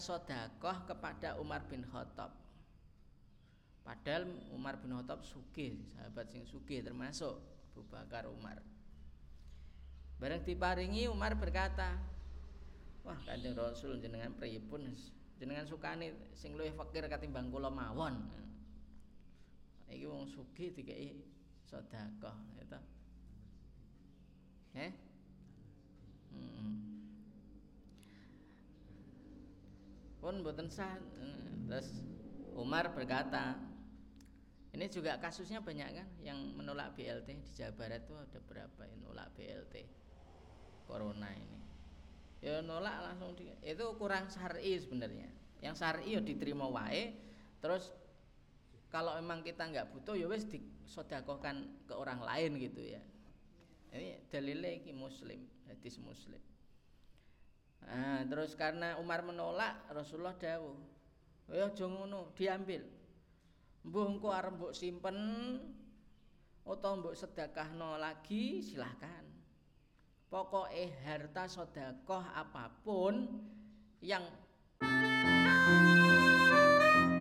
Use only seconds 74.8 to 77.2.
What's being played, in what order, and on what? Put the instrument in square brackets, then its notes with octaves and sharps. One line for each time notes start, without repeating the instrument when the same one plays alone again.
[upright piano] C3 [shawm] A4
[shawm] A4
[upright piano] F2 [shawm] A4
[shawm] C5
[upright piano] F3
F2
[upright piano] C3 [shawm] D5
[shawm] D#5
[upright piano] F2